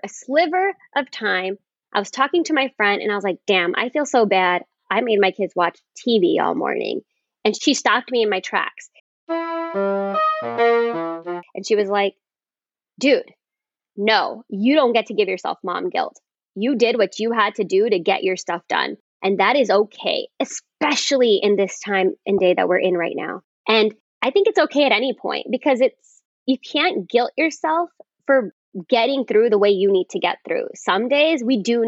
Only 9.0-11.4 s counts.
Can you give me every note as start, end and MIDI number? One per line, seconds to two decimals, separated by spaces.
9.30 9.73 64
9.74 10.13 55
10.14 10.40 75
10.42 10.57 46
10.58 10.89 58
10.94 11.15 52
11.26 11.39 53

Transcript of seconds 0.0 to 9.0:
a sliver of time, I was talking to my friend and I was like, damn, I feel so bad. I made my kids watch TV all morning. And she stopped me in my tracks